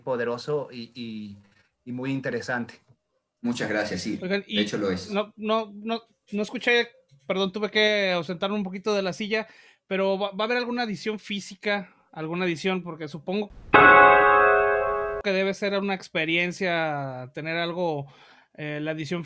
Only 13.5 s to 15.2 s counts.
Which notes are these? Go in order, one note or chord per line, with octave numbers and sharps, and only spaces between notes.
G#4 C5 C#5 E5 F#5